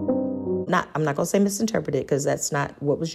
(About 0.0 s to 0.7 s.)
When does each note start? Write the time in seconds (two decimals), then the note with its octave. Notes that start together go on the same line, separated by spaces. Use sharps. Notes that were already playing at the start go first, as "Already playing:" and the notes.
Already playing: G2 D#4
0.08 C4
0.45 F#3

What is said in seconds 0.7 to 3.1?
not, I'm not going to say misinterpreted because that's not what was